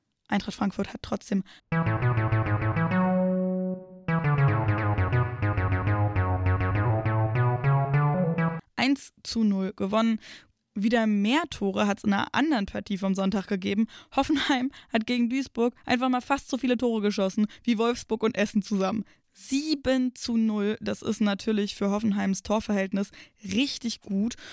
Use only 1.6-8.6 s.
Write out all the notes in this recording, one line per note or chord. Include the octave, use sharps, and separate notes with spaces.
E3
A2
B2
A2
A2
G#2
A2
E3
F#3
E3
D3
C#3
G#2
A2
G#2
A2
G#2
F#2
B2
G#2
F#2
F#2
G#2
F#2
F#2
F#2
G#2
B2
A2
A2
B2
C#3
D3
F#3
E3
E3